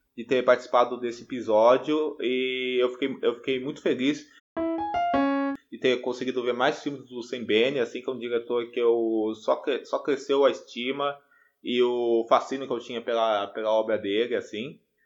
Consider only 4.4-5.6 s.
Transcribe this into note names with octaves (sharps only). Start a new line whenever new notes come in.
E4
G#5
F5
C#4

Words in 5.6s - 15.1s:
de ter conseguido ver mais filmes do Sam Bene, assim, que é um diretor que eu só, só cresceu a estima e o fascínio que eu tinha pela, pela obra dele, assim.